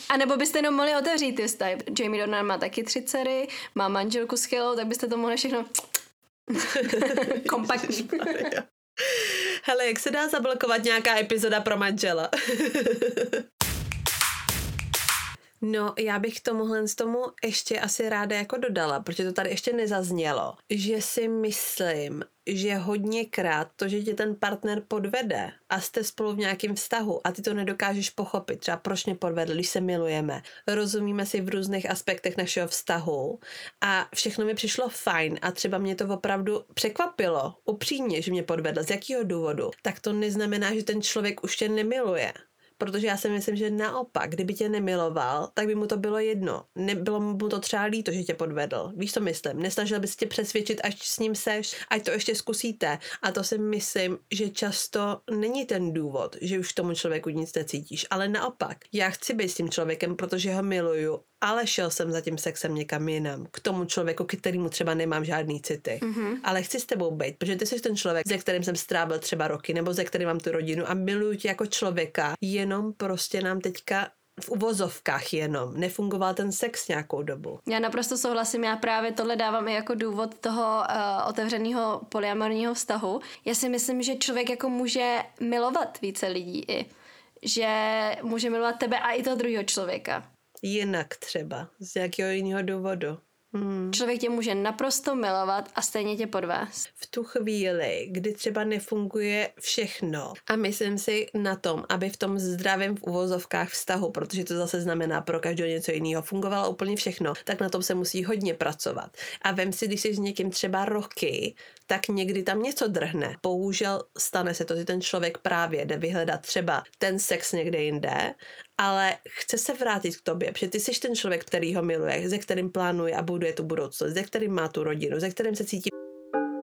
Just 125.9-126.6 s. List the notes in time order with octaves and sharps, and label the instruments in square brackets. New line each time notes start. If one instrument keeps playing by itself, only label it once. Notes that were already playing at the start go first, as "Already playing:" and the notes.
Already playing: [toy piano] D#4 G4 C5
D4 A4 C5